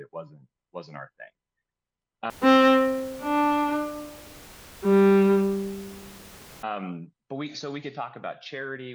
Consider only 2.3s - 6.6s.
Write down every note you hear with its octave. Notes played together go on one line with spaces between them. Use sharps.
C4
D4
G3